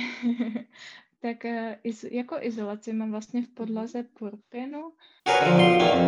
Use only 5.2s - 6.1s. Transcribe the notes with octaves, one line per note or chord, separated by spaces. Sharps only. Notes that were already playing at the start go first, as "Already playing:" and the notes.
F#4 G#4 A#4 B4 C#5
D3 F3
B1 F3 C6
E2 D#3 A#3
F2